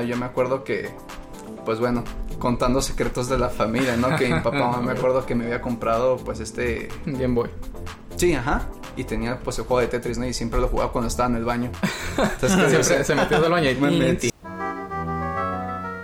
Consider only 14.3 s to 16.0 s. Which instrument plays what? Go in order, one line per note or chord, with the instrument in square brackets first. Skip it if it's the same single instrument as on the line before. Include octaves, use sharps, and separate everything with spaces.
[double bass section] F#2 [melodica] E4
[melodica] G4
G4
[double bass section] E2 [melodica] G4
[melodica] G4
C#5
[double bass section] F#2 [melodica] E5
[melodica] B3
E5
A#4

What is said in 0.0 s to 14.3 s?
Yo me acuerdo que, pues bueno, contando secretos de la familia, ¿no? Que mi papá me acuerdo que me había comprado pues este... Game Boy. Sí, ajá. Y tenía pues el juego de Tetris, ¿no? Y siempre lo jugaba cuando estaba en el baño. Entonces, que siempre se metió del baño y me metí.